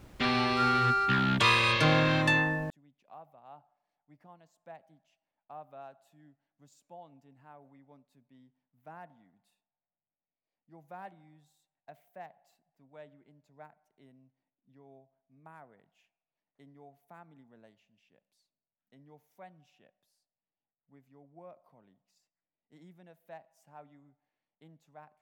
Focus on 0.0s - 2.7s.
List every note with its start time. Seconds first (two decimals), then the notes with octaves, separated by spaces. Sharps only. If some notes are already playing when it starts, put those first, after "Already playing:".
0.20 B2 G4
0.57 F6
1.09 C2
1.41 A#2 C5 C#5 B5 D#6
1.80 D#3 C4 D#4
2.27 A5